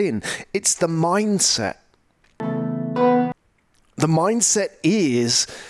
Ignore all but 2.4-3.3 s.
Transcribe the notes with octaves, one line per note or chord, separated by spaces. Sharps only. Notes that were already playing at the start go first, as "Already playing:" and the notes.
Already playing: E2 C#3 E3 A3 A4
B3 B4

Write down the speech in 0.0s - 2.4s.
in. It's the mindset.